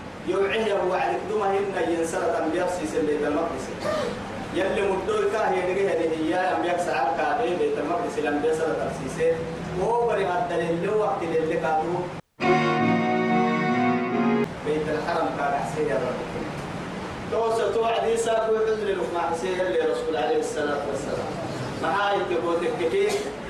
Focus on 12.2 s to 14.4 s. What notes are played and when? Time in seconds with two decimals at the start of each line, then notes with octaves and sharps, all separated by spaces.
12.40 D#3 A#3 C#4 F4 F#4
12.83 A#2 F3 A#3 D#4 F#4
13.27 D#3 F#3 A#3
13.69 A#2 F3 G#3 B3 F4
14.13 C#3 F3 A#3 F4 G#4